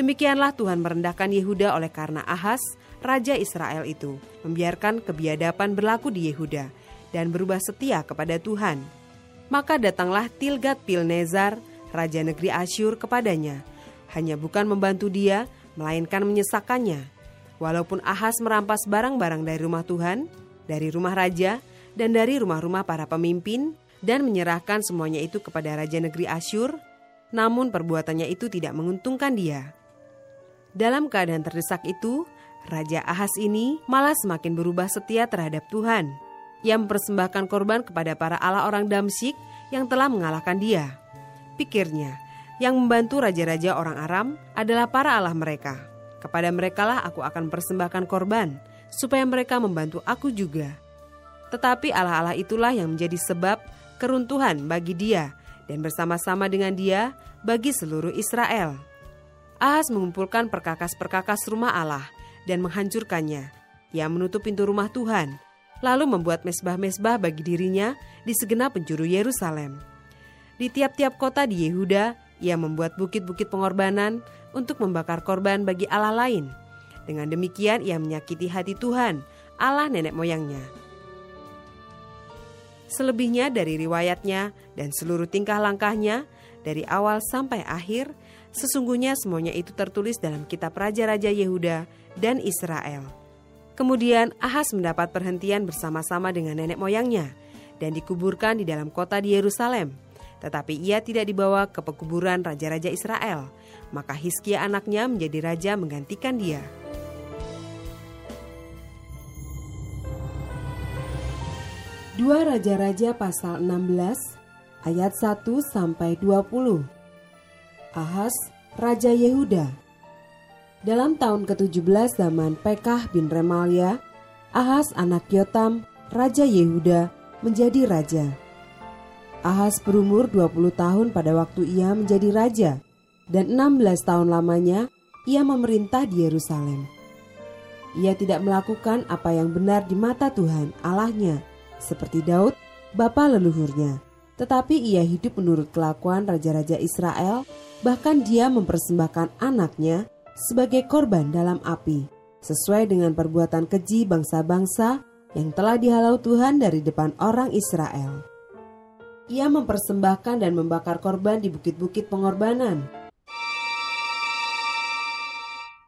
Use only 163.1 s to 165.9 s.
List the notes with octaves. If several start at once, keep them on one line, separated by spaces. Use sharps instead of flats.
A#5 D6 E6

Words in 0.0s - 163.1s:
Demikianlah Tuhan merendahkan Yehuda oleh karena Ahas, Raja Israel itu, membiarkan kebiadaban berlaku di Yehuda, dan berubah setia kepada Tuhan. Maka datanglah Tilgat Pilnezar, Raja Negeri Asyur kepadanya, hanya bukan membantu dia, melainkan menyesakannya. Walaupun Ahas merampas barang-barang dari rumah Tuhan, dari rumah raja dan dari rumah-rumah para pemimpin dan menyerahkan semuanya itu kepada raja negeri Asyur, namun perbuatannya itu tidak menguntungkan dia. Dalam keadaan terdesak itu, Raja Ahas ini malah semakin berubah setia terhadap Tuhan. Ia mempersembahkan korban kepada para Allah orang Damsyik yang telah mengalahkan dia. Pikirnya, yang membantu raja-raja orang Aram adalah para Allah mereka. Kepada merekalah aku akan persembahkan korban, supaya mereka membantu aku juga. Tetapi Allah-Allah itulah yang menjadi sebab keruntuhan bagi dia dan bersama-sama dengan dia bagi seluruh Israel. Ahas mengumpulkan perkakas-perkakas rumah Allah dan menghancurkannya. Ia menutup pintu rumah Tuhan, lalu membuat mesbah-mesbah bagi dirinya di segenap penjuru Yerusalem. Di tiap-tiap kota di Yehuda, ia membuat bukit-bukit pengorbanan untuk membakar korban bagi Allah lain. Dengan demikian ia menyakiti hati Tuhan, Allah nenek moyangnya. Selebihnya dari riwayatnya dan seluruh tingkah langkahnya, dari awal sampai akhir, sesungguhnya semuanya itu tertulis dalam kitab Raja-Raja Yehuda dan Israel. Kemudian Ahas mendapat perhentian bersama-sama dengan nenek moyangnya dan dikuburkan di dalam kota di Yerusalem. Tetapi ia tidak dibawa ke pekuburan raja-raja Israel. Maka Hizkia anaknya menjadi raja menggantikan dia. Dua Raja-Raja pasal 16 ayat 1 sampai 20. Ahas, Raja Yehuda. Dalam tahun ke-17 zaman Pekah bin Remalia, Ahas anak Yotam, Raja Yehuda, menjadi raja. Ahas berumur 20 tahun pada waktu ia menjadi raja, dan 16 tahun lamanya ia memerintah di Yerusalem. Ia tidak melakukan apa yang benar di mata Tuhan Allahnya, seperti Daud, bapa leluhurnya. Tetapi ia hidup menurut kelakuan raja-raja Israel, bahkan dia mempersembahkan anaknya sebagai korban dalam api, sesuai dengan perbuatan keji bangsa-bangsa yang telah dihalau Tuhan dari depan orang Israel. Ia mempersembahkan dan membakar korban di bukit-bukit pengorbanan